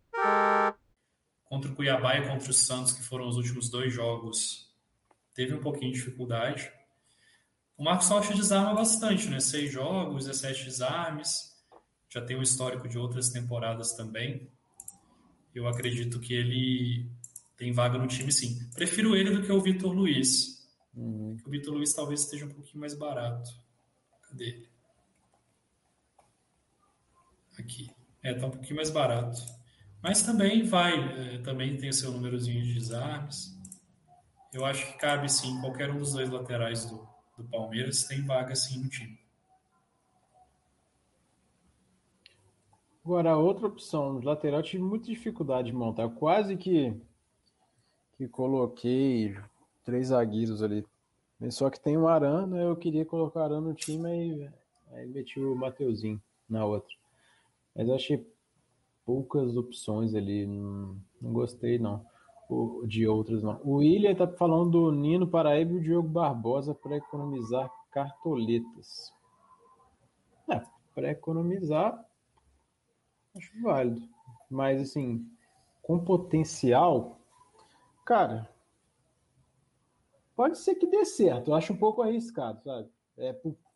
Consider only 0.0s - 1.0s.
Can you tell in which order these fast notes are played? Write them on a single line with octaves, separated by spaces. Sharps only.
A#4 G4 A4 G#3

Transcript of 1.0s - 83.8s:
Contra o Cuiabá e contra o Santos, que foram os últimos dois jogos, teve um pouquinho de dificuldade. O Marcos Rocha desarma bastante, né? Seis jogos, 17 desarmes. Já tem um histórico de outras temporadas também. Eu acredito que ele tem vaga no time, sim. Prefiro ele do que o Vitor Luiz. Uhum. O Vitor Luiz talvez esteja um pouquinho mais barato. Cadê ele? Aqui. É, tá um pouquinho mais barato. Mas também vai, é, também tem o seu númerozinho de desarmes. Eu acho que cabe sim, qualquer um dos dois laterais do, do Palmeiras tem vaga sim no time. Agora, outra opção, lateral, tive muita dificuldade de montar. Quase que que coloquei três zagueiros ali. Só que tem o Arana, eu queria colocar o Arana no time, aí, aí meti o Mateuzinho na outra. Mas achei poucas opções ali, não, não gostei não de outras não. O William tá falando do Nino Paraíba e o Diogo Barbosa para economizar cartoletas. É, para economizar, acho válido. Mas assim, com potencial, Cara, pode ser que dê certo. Eu acho um pouco arriscado, sabe? É por,